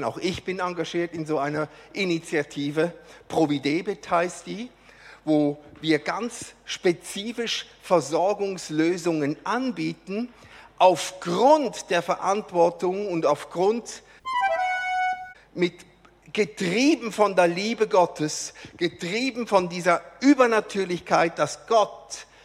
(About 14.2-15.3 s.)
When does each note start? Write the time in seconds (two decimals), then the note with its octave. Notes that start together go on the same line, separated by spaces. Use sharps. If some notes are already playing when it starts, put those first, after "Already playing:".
14.26 C6
14.34 B5
14.42 G5
14.50 E5
14.58 F#5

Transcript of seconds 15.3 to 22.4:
mit getrieben von der Liebe Gottes, getrieben von dieser Übernatürlichkeit, dass Gott